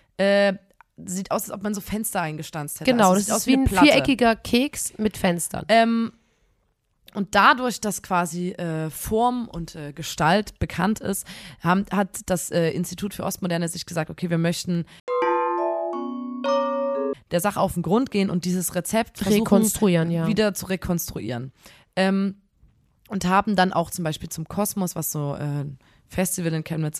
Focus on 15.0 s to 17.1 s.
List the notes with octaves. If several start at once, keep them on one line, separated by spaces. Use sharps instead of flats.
B4 C6 D#6
F4 A5
D5 E5 G#5
B3 C#4 C#6
C#5 A#5 C#6 D6
C4 G#4 A4